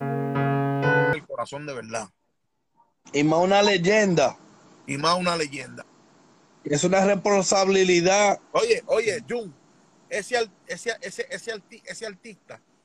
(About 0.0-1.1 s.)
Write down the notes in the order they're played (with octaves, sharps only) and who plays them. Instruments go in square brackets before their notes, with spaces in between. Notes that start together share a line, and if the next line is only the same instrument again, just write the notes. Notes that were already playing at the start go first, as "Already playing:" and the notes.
Already playing: [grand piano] C#3 A#3
C#3
D3 B4